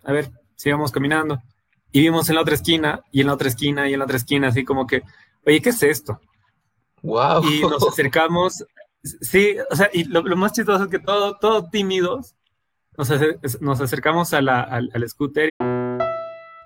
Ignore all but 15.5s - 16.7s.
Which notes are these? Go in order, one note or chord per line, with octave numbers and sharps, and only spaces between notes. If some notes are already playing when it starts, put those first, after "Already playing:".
B2
E5